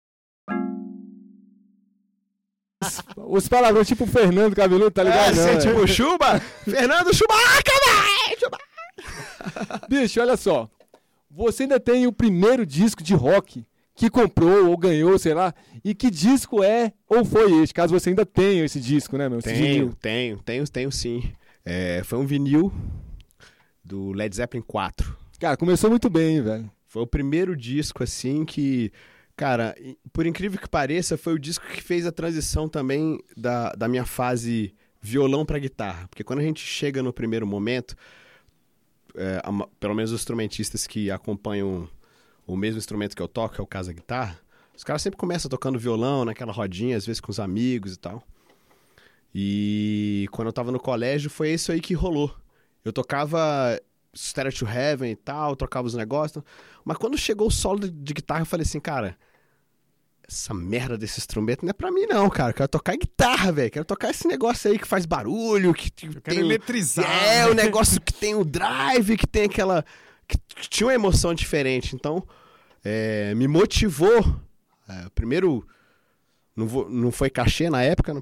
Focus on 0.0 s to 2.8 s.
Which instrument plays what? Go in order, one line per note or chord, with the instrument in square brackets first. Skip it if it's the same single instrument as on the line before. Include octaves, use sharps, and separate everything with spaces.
[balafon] G3 A3 C4 F4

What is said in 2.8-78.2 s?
Os, os palavrões tipo Fernando Cabeludo, tá ligado? É, Não, você, é. tipo, Chuba, Fernando Chewbacca, velho! Chuba- Bicho, olha só. Você ainda tem o primeiro disco de rock que comprou ou ganhou, sei lá. E que disco é ou foi este? Caso você ainda tenha esse disco, né, meu? Tenho, vinil. tenho, tenho, tenho sim. É, foi um vinil do Led Zeppelin 4. Cara, começou muito bem, velho. Foi o primeiro disco, assim, que. Cara, por incrível que pareça, foi o disco que fez a transição também da, da minha fase violão pra guitarra. Porque quando a gente chega no primeiro momento, é, a pelo menos os instrumentistas que acompanham o mesmo instrumento que eu toco, que é o caso da guitarra, os caras sempre começam tocando violão naquela rodinha, às vezes com os amigos e tal. E quando eu tava no colégio, foi isso aí que rolou. Eu tocava Stereo to Heaven e tal, trocava os negócios. Mas quando chegou o solo de, de guitarra, eu falei assim, cara, essa merda desse instrumento não é pra mim não, cara. Eu quero tocar guitarra, velho. Quero tocar esse negócio aí que faz barulho, que, que quero tem... eletrizar, É, né? o negócio que tem o drive, que tem aquela... Que, tinha uma emoção diferente. Então, é, me motivou... é, primeiro não, vou- não foi cachê na época, no